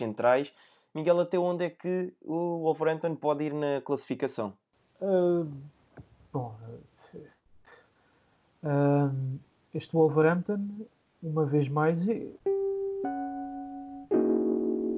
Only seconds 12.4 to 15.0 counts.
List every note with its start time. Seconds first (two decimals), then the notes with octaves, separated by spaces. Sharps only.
12.46 G4
13.04 C#4 F#5
14.11 A#3 C#4 D#4 E4 F#4 G#4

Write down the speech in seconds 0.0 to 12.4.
centrais. Miguel, até onde é que o Wolverhampton pode ir na classificação? Uh, bom, este Wolverhampton, uma vez mais,